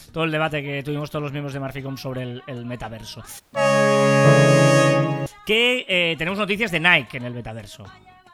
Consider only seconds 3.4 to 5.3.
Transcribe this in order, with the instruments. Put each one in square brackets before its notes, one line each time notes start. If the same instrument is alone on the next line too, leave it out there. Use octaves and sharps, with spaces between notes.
[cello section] C#3 G#3 [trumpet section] C#5 D#5 G#5
[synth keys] D3 E3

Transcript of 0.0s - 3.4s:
todo el debate que tuvimos todos los miembros de Marficom sobre el, el metaverso.